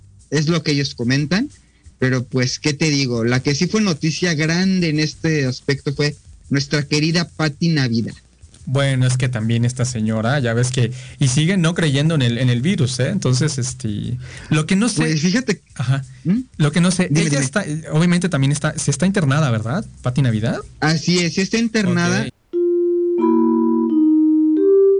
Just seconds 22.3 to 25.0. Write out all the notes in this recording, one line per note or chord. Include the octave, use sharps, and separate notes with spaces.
F4
A#3 E4 F#4 B5
D#4
G4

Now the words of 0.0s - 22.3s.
Es lo que ellos comentan. Pero pues, ¿qué te digo? La que sí fue noticia grande en este aspecto fue nuestra querida Patti Navidad. Bueno, es que también esta señora, ya ves que, y sigue no creyendo en el, en el virus, ¿eh? Entonces, este, lo que no sé, Pues fíjate, ajá, ¿Mm? lo que no sé, Dime, ella dime. está, obviamente también está, se está internada, ¿verdad? Pati Navidad. Así es, está internada.